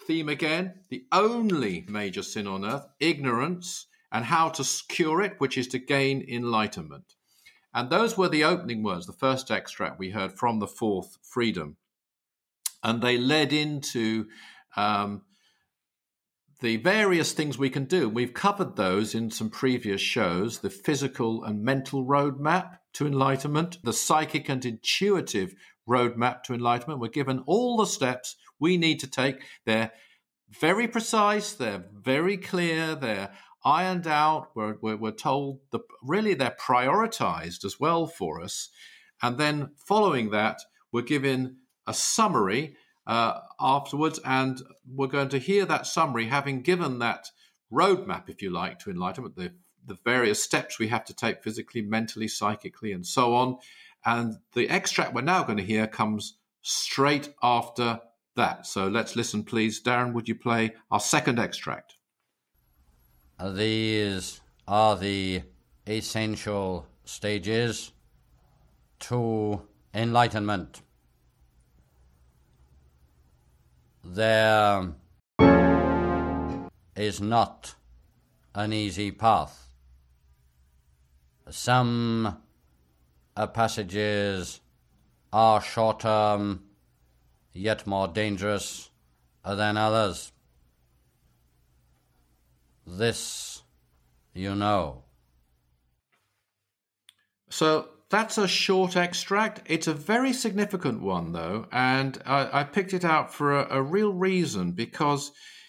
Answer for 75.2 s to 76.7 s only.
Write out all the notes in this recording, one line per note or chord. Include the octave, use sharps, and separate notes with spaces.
D#1 F3 C#4 A4 C#6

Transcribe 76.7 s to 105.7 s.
is not an easy path. Some uh, passages are shorter, yet more dangerous than others. This you know. So that's a short extract. It's a very significant one, though, and I, I picked it out for a, a, real reason because